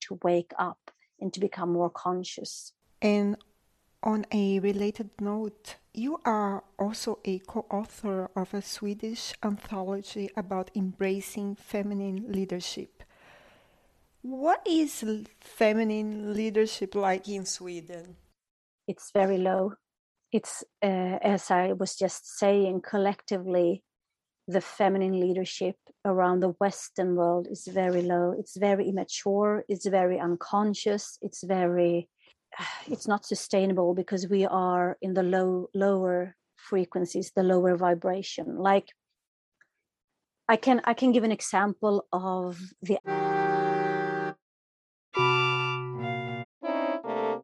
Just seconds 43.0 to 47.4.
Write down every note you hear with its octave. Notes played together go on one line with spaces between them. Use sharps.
D#3 F#3 G4
C3 F#4 A5 B5 D6 F6
A#2 F5
C4 C#4 D#4 E4 C#5 D5
C3 A3 A#3 D4 A4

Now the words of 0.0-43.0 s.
to wake up and to become more conscious. And on a related note, you are also a co author of a Swedish anthology about embracing feminine leadership. What is feminine leadership like in Sweden? It's very low. It's, uh, as I was just saying, collectively, the feminine leadership around the Western world is very low. It's very immature. It's very unconscious. It's very, it's not sustainable because we are in the low, lower frequencies, the lower vibration. Like I can, I can give an example of the